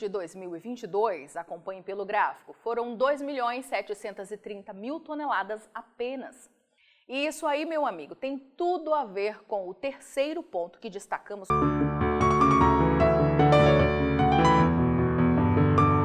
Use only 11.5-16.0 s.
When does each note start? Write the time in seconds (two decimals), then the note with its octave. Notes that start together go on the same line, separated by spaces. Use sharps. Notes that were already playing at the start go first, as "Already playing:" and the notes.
Already playing: D2 D6
11.62 D3
11.81 D3
12.01 D2
12.20 D2 C#6
12.31 C#6
12.40 C#3 D6
12.51 C#6
12.61 D2 A#5
12.80 E3
13.00 D2 E5
13.19 D3
13.39 D3 F#5
13.52 D5
13.59 D2
13.66 C#5
13.79 D2 D5
13.99 C#3
14.19 D2 F#5
14.32 G5
14.38 E3
14.45 B5
14.58 E2
14.78 B2
14.98 B2
15.18 E2
15.38 G2
15.57 D3
15.78 D3 D6